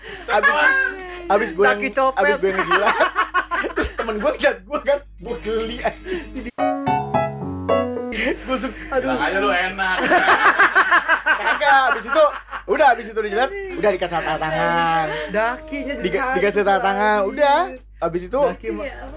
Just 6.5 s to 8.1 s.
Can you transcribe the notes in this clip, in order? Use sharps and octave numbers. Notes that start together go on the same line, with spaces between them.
C#4 D#5 F#5
C#2 F#5 A5
C#2 E5 G#5
F#2
B3 C#5 E5
B3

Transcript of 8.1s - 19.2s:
gua suka aduh Bilang aja lu enak. kagak abis itu udah abis itu dijilat udah dikasih tangan Dakinya jadi dikasih tangan udah abis itu Daki mah ya